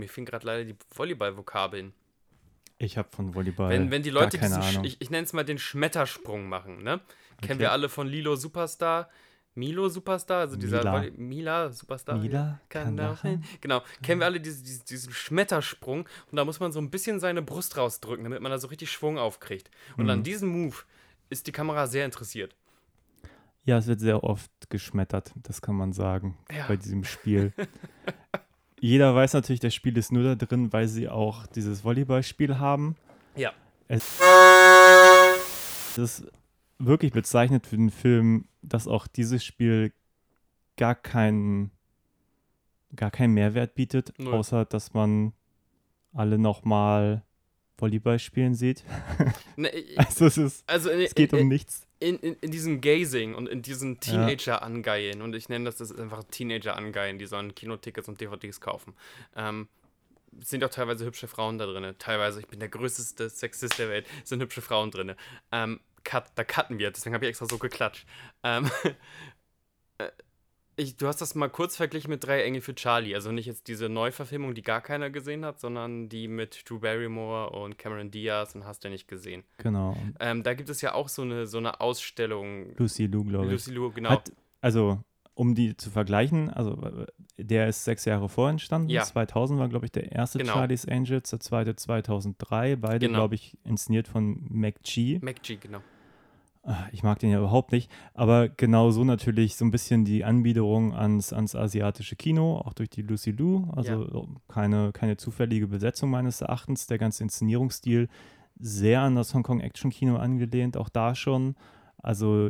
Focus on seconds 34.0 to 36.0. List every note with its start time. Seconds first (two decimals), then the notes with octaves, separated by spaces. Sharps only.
34.22 F#3 C#5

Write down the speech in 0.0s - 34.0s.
mir fehlen gerade leider die Volleyball-Vokabeln. ich habe von Volleyball Wenn, wenn die gar Leute keine diesen, Ahnung. ich, ich nenne es mal den Schmettersprung machen, ne? Kennen Okay. wir alle von Lilo Superstar. Milo Superstar, also dieser Mila. Volley- Mila Superstar. Mila kann hin. Genau, kennen wir alle diese, diese, diesen Schmettersprung und da muss man so ein bisschen seine Brust rausdrücken, damit man da so richtig Schwung aufkriegt. Und Mhm. an diesem Move ist die Kamera sehr interessiert. Ja, es wird sehr oft geschmettert, das kann man sagen, Ja. bei diesem Spiel. Jeder weiß natürlich, das Spiel ist nur da drin, weil sie auch dieses Volleyballspiel haben. Ja. Es